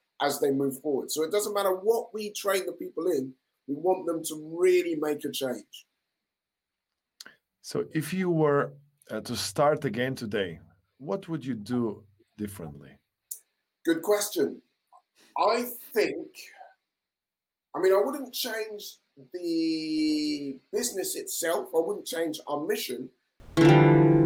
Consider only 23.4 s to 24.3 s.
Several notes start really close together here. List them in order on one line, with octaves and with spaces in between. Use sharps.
E3 D3 F3 G3